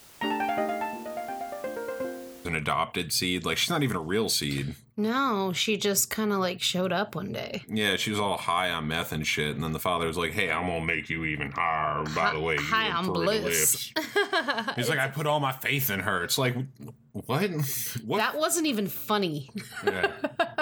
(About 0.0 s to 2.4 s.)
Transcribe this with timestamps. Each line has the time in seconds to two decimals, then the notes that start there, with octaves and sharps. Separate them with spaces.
0.21 A3 D4 G4 A#5
0.30 A5
0.40 G5
0.49 F5
0.57 A3 D#4 G4 D#5
0.69 F5
0.81 A5
0.93 A#3 F4
1.06 D#5
1.17 F5
1.28 C4 G4 G5
1.41 F5
1.52 D5
1.64 A3 D4 F4 C5
1.77 A#4
1.88 C5
2.00 C4 F4 C5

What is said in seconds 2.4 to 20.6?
an adopted seed, like she's not even a real seed. No, she just kind of like showed up one day. Yeah, she was all high on meth and shit and then the father was like, "Hey, I'm going to make you even higher by the way you Hi, have I'm pretty bliss. lips." He's like, "I put all my faith in her." It's like what? What That wasn't even funny. Yeah.